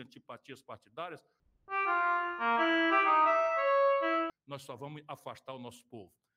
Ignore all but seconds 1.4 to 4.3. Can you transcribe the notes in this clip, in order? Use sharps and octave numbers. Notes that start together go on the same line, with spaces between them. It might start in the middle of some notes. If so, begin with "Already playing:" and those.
G4
F4
A#3
E4
G4
D#4
E5
C#5
E4